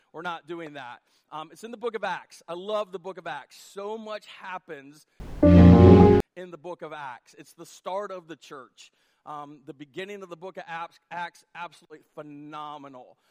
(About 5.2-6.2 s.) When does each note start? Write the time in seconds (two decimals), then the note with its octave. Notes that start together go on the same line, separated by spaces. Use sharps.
5.42 F2 F3 D4
5.57 A#2
5.71 F#2 A#2 F#3
5.86 G#3
6.00 G#4